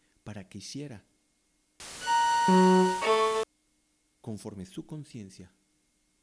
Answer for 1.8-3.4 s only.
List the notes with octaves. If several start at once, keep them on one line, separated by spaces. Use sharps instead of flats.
A#5 F#6
F#3
A3 C#6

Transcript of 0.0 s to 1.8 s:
para que hiciera